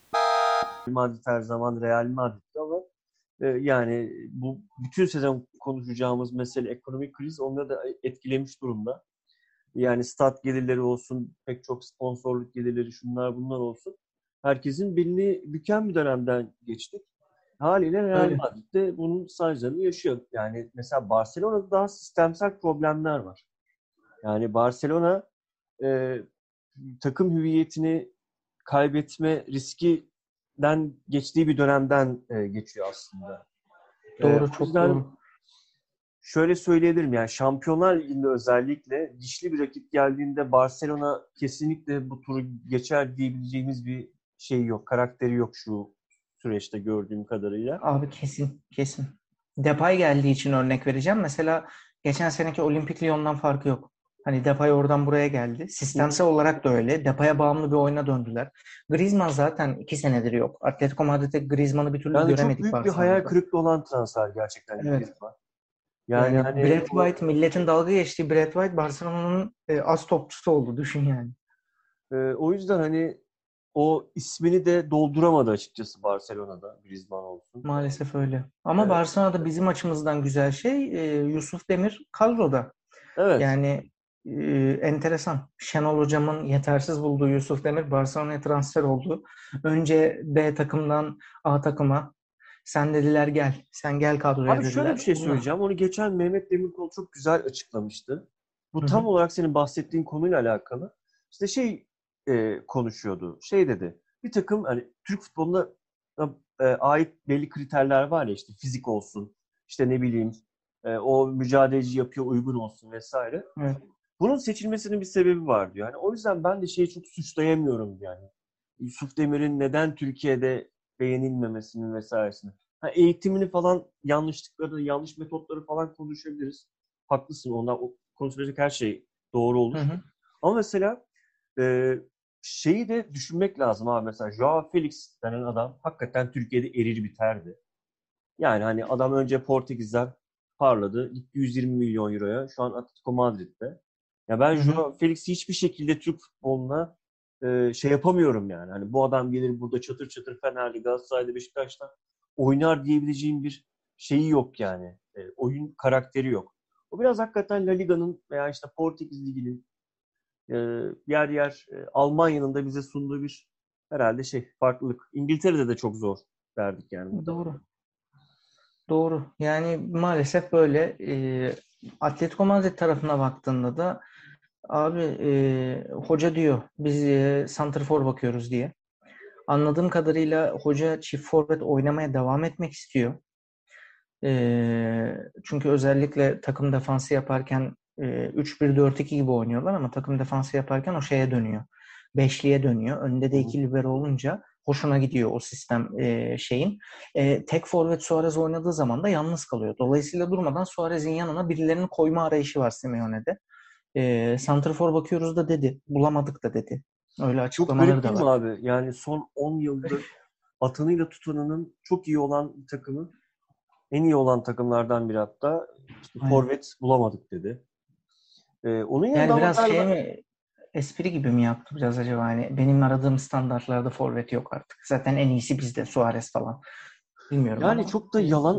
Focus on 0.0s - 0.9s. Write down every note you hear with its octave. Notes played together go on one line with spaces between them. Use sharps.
A#4 E5 F5 G5 G#5 D#6